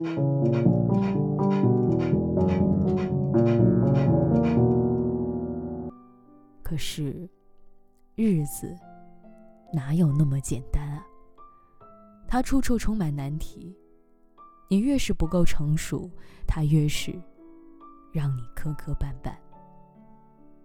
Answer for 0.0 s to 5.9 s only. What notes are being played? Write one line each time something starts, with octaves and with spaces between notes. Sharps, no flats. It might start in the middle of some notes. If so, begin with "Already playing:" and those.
Already playing: E3
C#3
A#2
A#1
G3
D3
G3
B2
E2
E1
F#2
G1
F#3
C#3
A#2
B1
C#3
E2
A#3
B2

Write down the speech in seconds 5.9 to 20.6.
可是，日子哪有那么简单啊？它处处充满难题，你越是不够成熟，它越是让你磕磕绊绊。